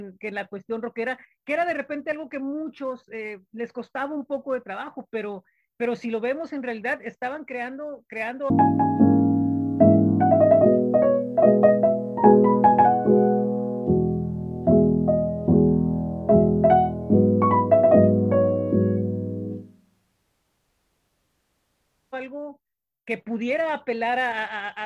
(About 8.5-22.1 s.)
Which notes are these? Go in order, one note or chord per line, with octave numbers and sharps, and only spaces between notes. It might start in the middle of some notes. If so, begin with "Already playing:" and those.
Already playing: G#2 E3 A#3 C#4
G#5
G#5
G#2 E3 A#3 C#4
G#2 E3 A#3 C#4 E5
F#5
E5
D#5
E5
B2 G#3 B3 D#5
D#5
C#5
E5
B2 G#3 B3 D#5
D#5
E5
A#5
B2 G#3 B3 G#5
B5
G#5
G#5
F#5
B2 G#3 B3
E2 B2 G#3
E2 B2 G#3 E5
D#5
E2 B2 G#3
E2 B2 G#3 E5
E5
F#5
G#2 F#3 B3
C#6
B5
E5
E5
G#2 F#3 B3 D#5
C#5
G#2 F#3 B3